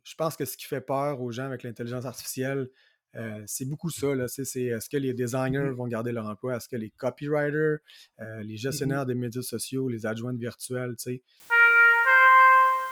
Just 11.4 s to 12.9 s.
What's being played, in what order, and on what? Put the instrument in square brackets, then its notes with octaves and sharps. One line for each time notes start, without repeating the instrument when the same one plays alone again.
[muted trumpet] A#4
C5